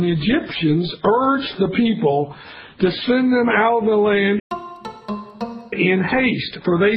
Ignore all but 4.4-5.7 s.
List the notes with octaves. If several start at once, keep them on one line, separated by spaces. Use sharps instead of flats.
F4
A4
G#3
A#3